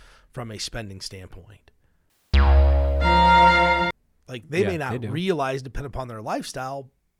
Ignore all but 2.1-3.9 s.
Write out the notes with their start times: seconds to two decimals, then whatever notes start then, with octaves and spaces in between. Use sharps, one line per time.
2.34 C#2
3.01 F3 F5 A#5